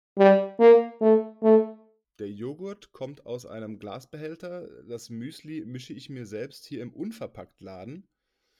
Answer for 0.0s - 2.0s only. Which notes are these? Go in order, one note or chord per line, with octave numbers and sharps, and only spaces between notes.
G3
A#3
A3
A3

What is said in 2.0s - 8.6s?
Der Joghurt kommt aus einem Glasbehälter, das Müsli mische ich mir selbst hier im Unverpacktladen